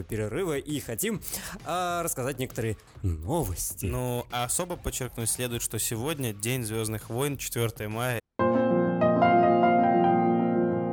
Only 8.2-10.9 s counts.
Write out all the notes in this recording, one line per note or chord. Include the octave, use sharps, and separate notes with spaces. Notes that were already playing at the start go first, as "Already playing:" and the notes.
A#2 C5
C4
F3
A#2
A#2 D#5
C4
F5
F3
D#5
A#2
A#2 F5
C4
G5
F3
G5
A#2
A#2
C4
F3
A#2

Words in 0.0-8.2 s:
перерыва и хотим а, рассказать некоторые новости. Ну, а особо подчеркнуть следует, что сегодня День Звездных войн, 4 мая,